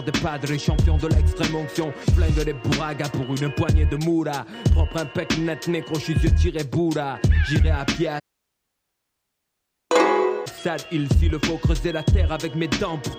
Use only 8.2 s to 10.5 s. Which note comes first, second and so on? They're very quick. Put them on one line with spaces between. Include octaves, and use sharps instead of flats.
B4 G#3 F#4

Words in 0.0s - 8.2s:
de padre champion de l'extrême onction. Flingue les bourragas pour une poignée de moula. Propre un pec net, nécro, je tiré boula. J'irai à pied à